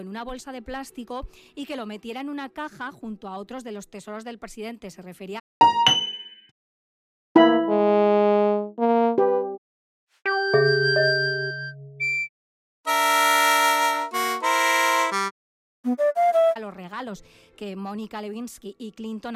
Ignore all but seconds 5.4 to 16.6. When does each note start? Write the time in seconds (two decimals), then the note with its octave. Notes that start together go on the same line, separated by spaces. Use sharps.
5.61 A#5
5.87 F#7
7.36 A#3 E4 B5
7.69 G#3
8.79 A#3
9.18 G4 B4
10.26 G4 G6
10.54 C#3 G#4 E5
10.96 D#5
12.00 D7
12.88 D4 A#4 E5
14.13 A#3 F#4
14.43 E4 A#4 C5
15.12 G3
15.85 B3
15.98 D5
16.16 F5
16.33 E5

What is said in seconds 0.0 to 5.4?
en una bolsa de plástico y que lo metiera en una caja junto a otros de los tesoros del presidente. Se refería